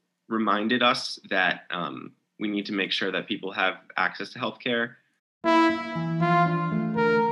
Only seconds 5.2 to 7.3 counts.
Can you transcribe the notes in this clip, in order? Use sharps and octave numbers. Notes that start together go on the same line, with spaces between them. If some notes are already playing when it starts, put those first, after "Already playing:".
A#3 E4
E4
E3
F3 F4
D4
A3
D3 A#4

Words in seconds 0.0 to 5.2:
reminded us that um, we need to make sure that people have access to healthcare.